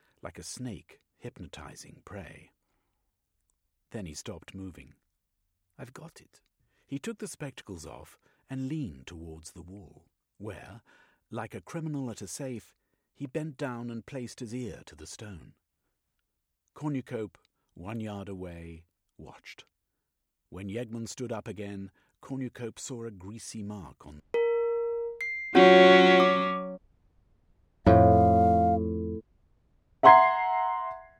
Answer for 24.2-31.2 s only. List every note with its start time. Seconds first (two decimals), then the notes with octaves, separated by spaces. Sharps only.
24.34 A#4
25.21 C7
25.55 F#3 C#4 F4 F#4 F#5
26.20 D6
27.86 F2 A2 F5
30.03 E5 F#5 A#5 C6 G#6 C7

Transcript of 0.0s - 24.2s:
like a snake hypnotizing prey. Then he stopped moving. I've got it. He took the spectacles off and leaned towards the wall where, like a criminal at a safe, he bent down and placed his ear to the stone. Cornucope, one yard away, watched. When Yeggman stood up again, Cornucope saw a greasy mark on